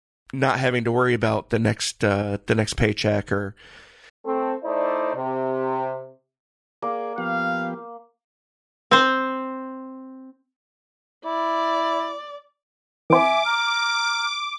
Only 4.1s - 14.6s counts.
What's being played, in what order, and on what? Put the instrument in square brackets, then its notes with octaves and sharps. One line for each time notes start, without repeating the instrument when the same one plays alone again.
[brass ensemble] A3 C4 A4
A3 D#4 E4 C5 D5
C3
[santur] A#3 [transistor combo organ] G#4 D5
[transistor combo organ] F3 B3 G4 [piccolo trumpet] F5
[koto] C4 C5
[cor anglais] E4 [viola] D5
[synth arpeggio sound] E3 C4 [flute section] E5 G#5 [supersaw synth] D6
[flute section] A#5 F6